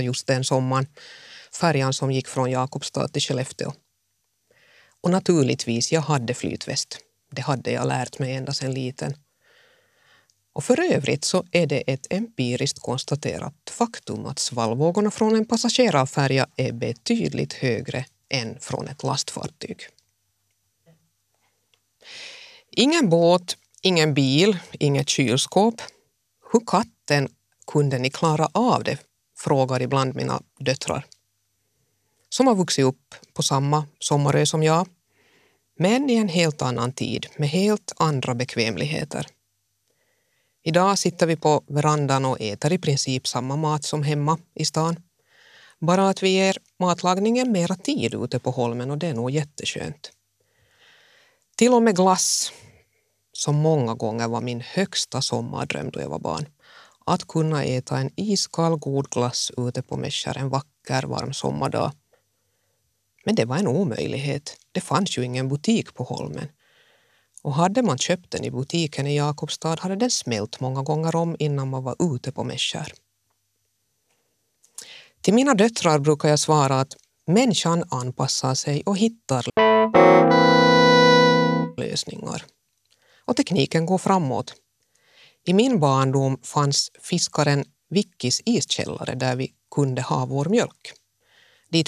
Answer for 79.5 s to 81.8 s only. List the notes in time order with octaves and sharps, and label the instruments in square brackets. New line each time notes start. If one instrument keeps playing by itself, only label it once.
[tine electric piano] A3 B5
[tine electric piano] E3 A#3 C4 [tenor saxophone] F#3
[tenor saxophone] B4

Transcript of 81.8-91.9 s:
lösningar. Och tekniken går framåt. I min barndom fanns fiskaren Vickis iskällare där vi kunde ha vår mjölk. Dit